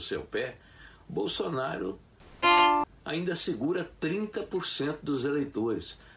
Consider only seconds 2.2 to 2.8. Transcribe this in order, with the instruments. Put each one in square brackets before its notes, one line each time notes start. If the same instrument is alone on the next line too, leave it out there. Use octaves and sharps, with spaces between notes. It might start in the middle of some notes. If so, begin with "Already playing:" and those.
[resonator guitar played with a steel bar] D4 [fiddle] F4